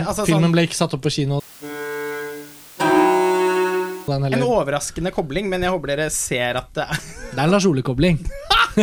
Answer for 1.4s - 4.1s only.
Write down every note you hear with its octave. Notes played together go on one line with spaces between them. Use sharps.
D3
F#3 D#4 E4 G5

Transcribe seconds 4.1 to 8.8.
Den En overraskende kobling, men jeg håper dere ser at det er Det er en Lars Ole-kobling.